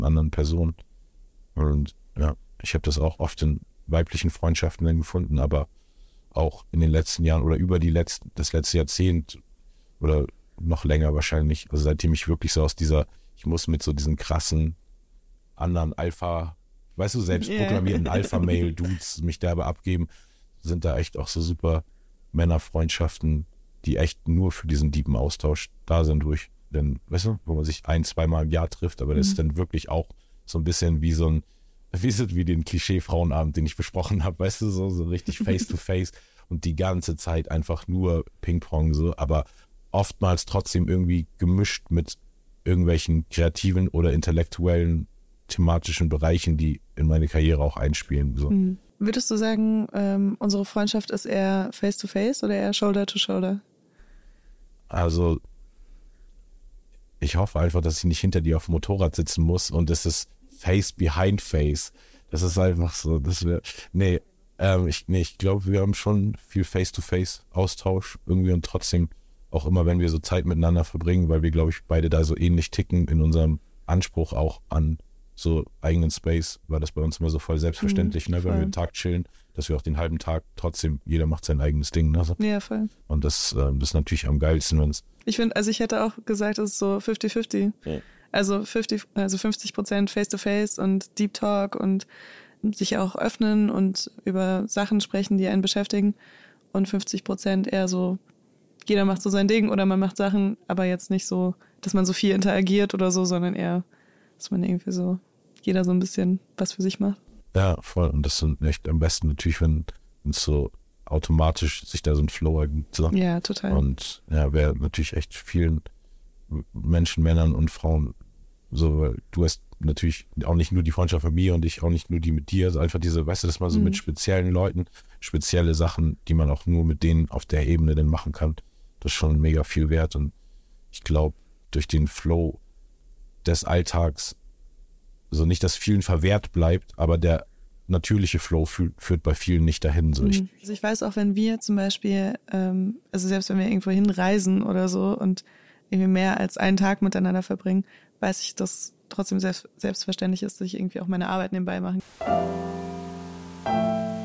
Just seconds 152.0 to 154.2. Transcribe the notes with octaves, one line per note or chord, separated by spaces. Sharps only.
E5
F2 E3 G3 D5 F5
A2 F3 A3 E5 G5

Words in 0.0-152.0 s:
anderen Personen. Und ja, ich habe das auch oft in weiblichen Freundschaften dann gefunden, aber auch in den letzten Jahren oder über die letzten, das letzte Jahrzehnt oder noch länger wahrscheinlich, also seitdem ich wirklich so aus dieser, ich muss mit so diesen krassen anderen Alpha weißt du, selbst proklamierten yeah. Alpha-Male-Dudes mich derbe abgeben, sind da echt auch so super Männerfreundschaften, die echt nur für diesen deepen Austausch da sind, durch, denn, weißt du, wo man sich ein, zweimal im Jahr trifft, aber das ist mhm. dann wirklich auch so ein bisschen wie so ein, wie ist es, wie den Klischee-Frauenabend, den ich besprochen habe, weißt du, so, so richtig face to face und die ganze Zeit einfach nur Ping-Pong, so, aber oftmals trotzdem irgendwie gemischt mit irgendwelchen kreativen oder intellektuellen thematischen Bereichen, die in meine Karriere auch einspielen. So. Mhm. Würdest du sagen, ähm, unsere Freundschaft ist eher face-to-face -face oder eher shoulder-to-shoulder? Also, ich hoffe einfach, dass ich nicht hinter dir auf dem Motorrad sitzen muss und es ist face behind face. Das ist einfach so, das wäre, nee, ähm, ich, nee, ich glaube, wir haben schon viel Face-to-Face-Austausch irgendwie und trotzdem auch immer, wenn wir so Zeit miteinander verbringen, weil wir, glaube ich, beide da so ähnlich ticken in unserem Anspruch auch an so eigenen Space, war das bei uns immer so voll selbstverständlich, Mhm, ne, wenn wir den Tag chillen, dass wir auch den halben Tag trotzdem, jeder macht sein eigenes Ding. Ne? so. Ja, voll. Und das, ähm, das ist natürlich am geilsten, wenn es Ich finde, also ich hätte auch gesagt, es ist so 50-50. Ja. Also 50, also 50 Prozent Face-to-Face und Deep Talk und sich auch öffnen und über Sachen sprechen, die einen beschäftigen. Und 50 Prozent eher so, jeder macht so sein Ding oder man macht Sachen, aber jetzt nicht so, dass man so viel interagiert oder so, sondern eher, dass man irgendwie so, jeder so ein bisschen was für sich macht. Ja, voll. Und das sind echt am besten natürlich, wenn es so automatisch sich da so ein Flow ergibt. So. Ja, total. Und ja, wäre natürlich echt vielen Menschen, Männern und Frauen so, weil du hast natürlich auch nicht nur die Freundschaft mit mir und ich auch nicht nur die mit dir, also einfach diese, weißt du, dass man so Mhm. mit speziellen Leuten, spezielle Sachen, die man auch nur mit denen auf der Ebene dann machen kann, das ist schon mega viel wert und ich glaube, durch den Flow des Alltags, so nicht, dass vielen verwehrt bleibt, aber der natürliche Flow fü führt bei vielen nicht dahin. So ich, Also ich weiß auch, wenn wir zum Beispiel, ähm, also selbst wenn wir irgendwo hinreisen oder so und irgendwie mehr als einen Tag miteinander verbringen, weiß ich, dass trotzdem selbst, selbstverständlich ist, dass ich irgendwie auch meine Arbeit nebenbei machen